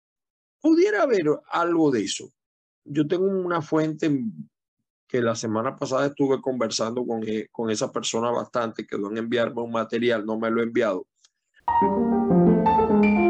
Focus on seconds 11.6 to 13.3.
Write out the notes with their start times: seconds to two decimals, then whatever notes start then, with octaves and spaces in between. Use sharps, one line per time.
11.68 A#5
11.81 G3
11.97 A#3
12.12 G4
12.30 F3
12.47 A3
12.66 A5
12.78 A4
12.90 G#3
13.03 D7
13.16 F4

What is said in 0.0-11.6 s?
Pudiera haber algo de eso. Yo tengo una fuente que la semana pasada estuve conversando con, eh, con esa persona bastante, quedó en enviarme un material, no me lo he enviado.